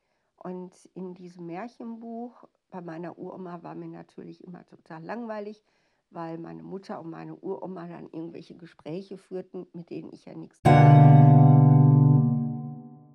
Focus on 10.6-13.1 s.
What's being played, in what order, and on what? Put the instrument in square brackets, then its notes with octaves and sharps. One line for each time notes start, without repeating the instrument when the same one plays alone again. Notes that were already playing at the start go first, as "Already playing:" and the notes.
[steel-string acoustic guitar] B2 D3 A#3 G4 F#5